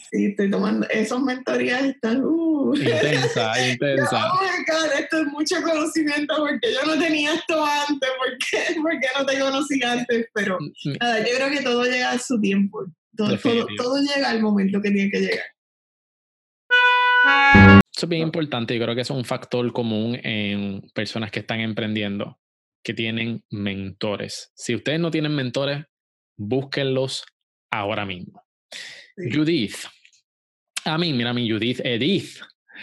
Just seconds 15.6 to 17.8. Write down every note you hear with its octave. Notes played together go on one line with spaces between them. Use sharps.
B4
C#4
G2
C#5